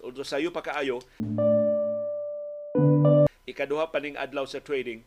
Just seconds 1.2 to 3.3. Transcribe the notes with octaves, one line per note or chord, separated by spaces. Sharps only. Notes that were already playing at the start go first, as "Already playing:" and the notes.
Already playing: A2 A3 D4
D5
D3 B3 D4 B4
D5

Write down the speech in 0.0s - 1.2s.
Although sayo pa kaayo,